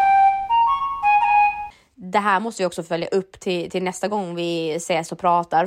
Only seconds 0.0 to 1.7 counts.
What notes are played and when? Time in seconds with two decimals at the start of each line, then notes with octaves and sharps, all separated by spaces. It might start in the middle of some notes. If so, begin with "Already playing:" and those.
Already playing: G5
0.49 A#5
0.67 C#6
1.03 G#5
1.21 A#5
1.24 G#5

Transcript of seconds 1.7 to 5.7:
det här måste vi också följa upp till, till nästa gång vi ses och pratar